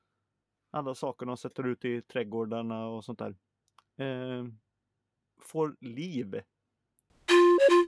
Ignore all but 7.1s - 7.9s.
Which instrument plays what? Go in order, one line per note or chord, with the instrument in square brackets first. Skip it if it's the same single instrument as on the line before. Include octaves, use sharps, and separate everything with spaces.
[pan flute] F4
C#5
F4